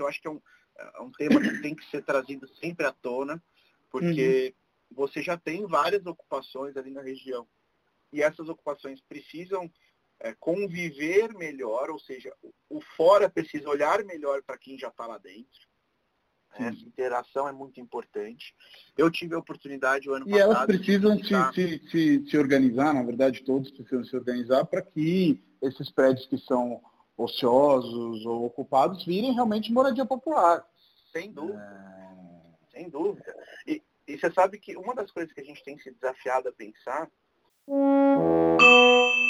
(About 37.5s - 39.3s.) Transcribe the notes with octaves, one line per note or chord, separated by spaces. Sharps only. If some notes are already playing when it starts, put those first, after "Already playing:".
C#4
E2
B3 D6 E7 G7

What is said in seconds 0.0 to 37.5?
eu acho que é um, é um tema que tem que ser trazido sempre à tona, porque uhum. você já tem várias ocupações ali na região. E essas ocupações precisam é, conviver melhor, ou seja, o, fora precisa olhar melhor para quem já está lá dentro. Essa interação é muito importante. Eu tive a oportunidade o ano e passado. E elas precisam se, se, se, se, organizar, na verdade, todos precisam se organizar para que esses prédios que são ociosos ou ocupados virem realmente moradia popular. Sem dúvida. É... Sem dúvida. E, e você sabe que uma das coisas que a gente tem se desafiado a pensar